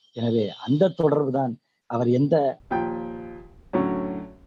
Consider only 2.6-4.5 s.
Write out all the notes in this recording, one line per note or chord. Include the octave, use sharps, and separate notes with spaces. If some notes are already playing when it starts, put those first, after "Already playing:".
D#2 A#2 F3 G5
F#2 A2 D3 F#3 C#4